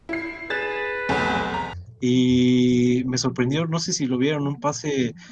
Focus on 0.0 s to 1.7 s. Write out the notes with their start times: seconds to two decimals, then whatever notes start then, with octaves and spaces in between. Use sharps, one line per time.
0.09 E4 C7
0.50 G#4 B4 A6 E7
1.09 F1 B1 E2
1.54 A#5